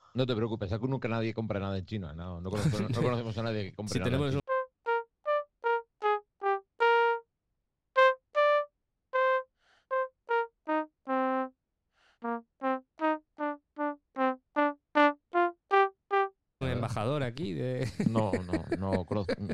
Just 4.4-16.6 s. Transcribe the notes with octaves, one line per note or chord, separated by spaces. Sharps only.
C5
A#4
D5
A#4
G#4
G4
A#4
C5
D5
C5
C5
A#4
D#4
C4
A#3
C4
D#4
D4
D4
C4
D4
D4
F4
G4
G4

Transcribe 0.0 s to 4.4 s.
No te preocupes, aquí nunca nadie compra nada en China. No, no, conozco- no- no conocemos a nadie que compre Si nada tenemos en China,